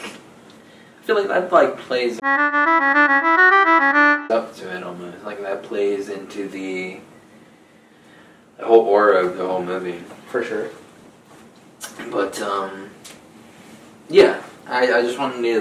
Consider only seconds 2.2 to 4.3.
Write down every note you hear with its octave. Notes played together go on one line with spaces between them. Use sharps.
C#4
D4
D4
E4
C#4
D4
C#4
E4
F#4
G4
E4
C#4
D4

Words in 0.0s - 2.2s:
I feel like that like plays